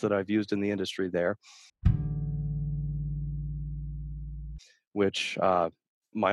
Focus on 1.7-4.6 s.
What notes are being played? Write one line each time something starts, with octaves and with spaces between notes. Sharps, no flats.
A1 D3